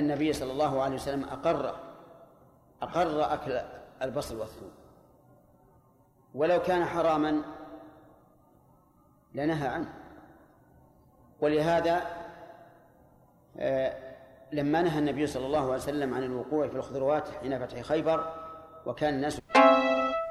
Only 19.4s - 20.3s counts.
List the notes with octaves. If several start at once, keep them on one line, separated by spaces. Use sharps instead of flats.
C4 C#4 E5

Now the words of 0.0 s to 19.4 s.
النبي صلى الله عليه وسلم أقر أقر أكل البصل والثوم. ولو كان حراما لنهى عنه. ولهذا آه، لما نهى النبي صلى الله عليه وسلم عن الوقوع في الخضروات حين فتح خيبر وكان الناس